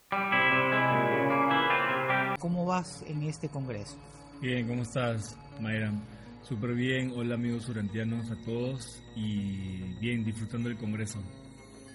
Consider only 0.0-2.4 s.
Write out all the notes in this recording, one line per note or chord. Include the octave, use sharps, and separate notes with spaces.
G3
C3 E4
C3
G#3 E4
A#2
C#3
A#3
E3 E4
C4 F4
C3
G3 G4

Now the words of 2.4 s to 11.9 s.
¿Cómo vas en este congreso? Bien, ¿cómo estás, Mayra? Súper bien. Hola, amigos urantianos, a todos. Y bien, disfrutando del congreso.